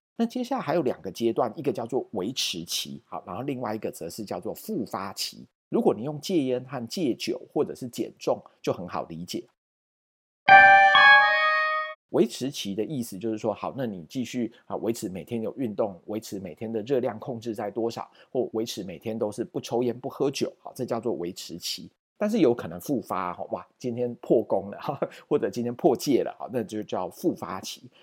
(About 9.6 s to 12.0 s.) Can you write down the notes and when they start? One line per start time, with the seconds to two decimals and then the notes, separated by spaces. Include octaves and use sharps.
10.49 D5 G5
10.95 G#5 C#6
11.21 D#5